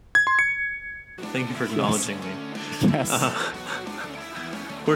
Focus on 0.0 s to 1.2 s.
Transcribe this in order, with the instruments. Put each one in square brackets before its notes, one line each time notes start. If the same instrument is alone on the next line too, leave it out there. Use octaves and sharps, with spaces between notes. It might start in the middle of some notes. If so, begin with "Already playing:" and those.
[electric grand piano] G#6
C6
C#7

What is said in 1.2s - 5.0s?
Thank you for acknowledging me. Yes. Where